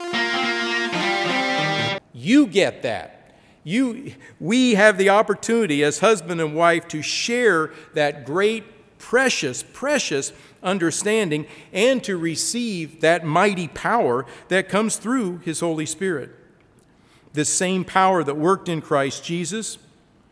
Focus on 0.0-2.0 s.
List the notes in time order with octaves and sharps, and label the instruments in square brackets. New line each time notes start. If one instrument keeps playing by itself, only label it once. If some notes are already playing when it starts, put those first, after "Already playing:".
Already playing: [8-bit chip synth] F4
[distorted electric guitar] A#3
C4
A#3
[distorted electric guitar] F3 [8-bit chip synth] D#4
[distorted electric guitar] G3 [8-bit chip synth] F4
[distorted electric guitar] F3
[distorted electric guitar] G3 [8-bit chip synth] C4
[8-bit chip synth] D#3
A#2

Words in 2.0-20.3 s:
You get that. You, we have the opportunity as husband and wife to share that great, precious, precious understanding and to receive that mighty power that comes through His Holy Spirit. This same power that worked in Christ Jesus,